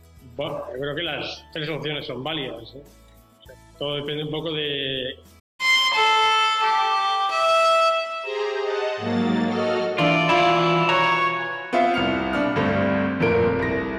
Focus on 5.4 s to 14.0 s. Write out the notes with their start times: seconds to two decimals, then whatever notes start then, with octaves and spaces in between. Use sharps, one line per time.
5.61 C6
5.94 A4
6.63 G4
7.31 E5
8.22 G4 G#4 C5 A#5
8.63 D#5 F#5 A5
8.97 G#2 F#3 A#3 A6
9.46 F#4 A4 D#5 F6
9.98 E3 D4 F4 D5
10.29 B2 E3 E4 F4 G#5 B5
10.89 B4 C#5 A#5
11.73 B3 C4 F4 E5 F5
11.94 C2 F6 C#7 F7
12.33 B2 D4 F6
12.55 D2 G2 G3 A3 C4
13.20 G1 F2 A#2 A3 A#4 D7
13.59 C2 A#6